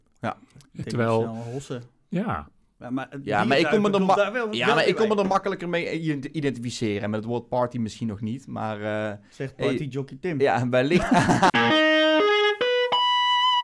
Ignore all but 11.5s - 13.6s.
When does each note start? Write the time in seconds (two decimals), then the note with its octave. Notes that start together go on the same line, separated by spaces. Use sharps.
11.55 A#2
11.70 D#4
12.20 G#4
12.62 B4
12.93 B5